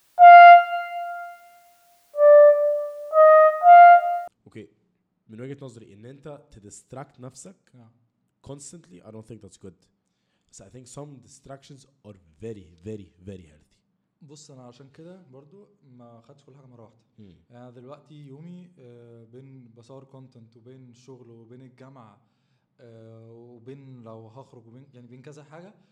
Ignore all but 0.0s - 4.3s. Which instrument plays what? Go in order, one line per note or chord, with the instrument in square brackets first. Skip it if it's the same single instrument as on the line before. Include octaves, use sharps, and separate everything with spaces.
[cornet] F5
D5
D#5
F5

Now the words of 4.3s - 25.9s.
okay من وجهة نظري إن أنت ت distract نفسك constantly I don't think that's good. بس I think some distractions are very very very healthy. بص أنا عشان كده برضو ما خدتش كل حاجة مرة واحدة. يعني أنا دلوقتي يومي آه، بين بصور content وبين الشغل وبين الجامعة وبين لو هخرج وبين يعني بين كذا حاجة